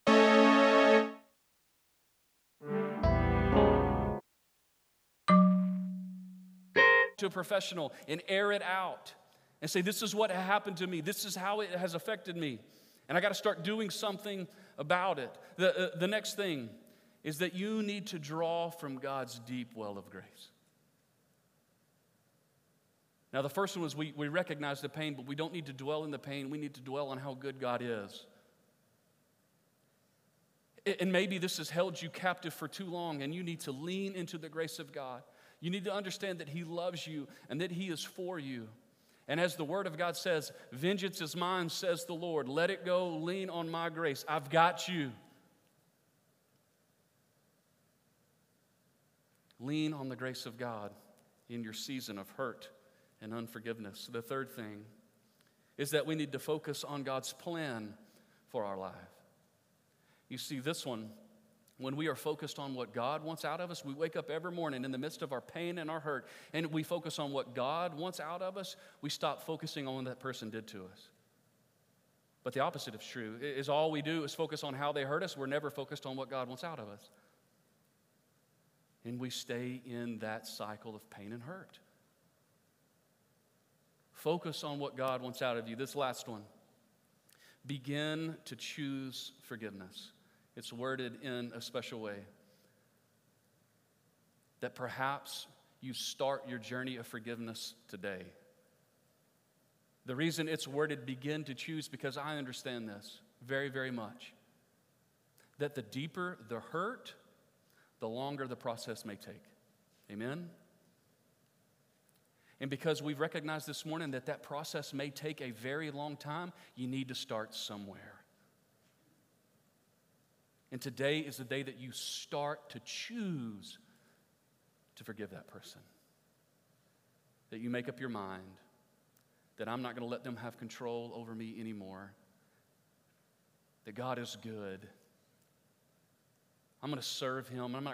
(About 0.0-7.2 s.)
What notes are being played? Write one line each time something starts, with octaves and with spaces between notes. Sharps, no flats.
A3 C#4 A4 C#5 D#5
D3 G3 A3
A#1 E2 G3 B3 E4 G4 C5 B5
C#3 F3 F#3 G#3
F#3 D6
G#4 A#4 C5